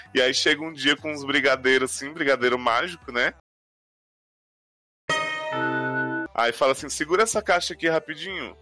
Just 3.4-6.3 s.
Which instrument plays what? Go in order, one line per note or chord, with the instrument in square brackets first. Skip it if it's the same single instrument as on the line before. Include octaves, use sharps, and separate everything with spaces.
[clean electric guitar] D#4 [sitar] D#5
[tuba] C3 [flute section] E4 F#6 [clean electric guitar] A4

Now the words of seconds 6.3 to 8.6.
Aí fala assim, segura essa caixa aqui rapidinho.